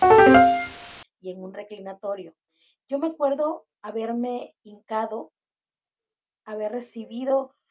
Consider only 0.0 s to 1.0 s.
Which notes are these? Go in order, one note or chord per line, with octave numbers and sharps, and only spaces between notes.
F#4
A4
G4
C4
F5